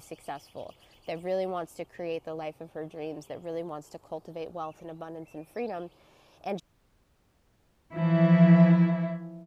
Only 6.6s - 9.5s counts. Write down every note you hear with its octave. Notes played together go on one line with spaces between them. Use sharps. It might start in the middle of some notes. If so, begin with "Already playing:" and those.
E3 F3 E4